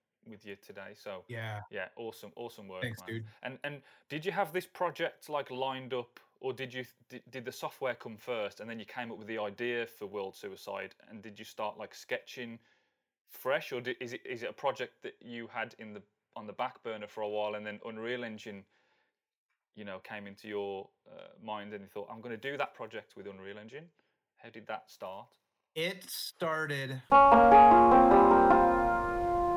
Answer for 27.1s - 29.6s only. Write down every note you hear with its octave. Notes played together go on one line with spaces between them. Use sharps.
C#4
A#3
G#4
F4
C4
G3
A#4
F4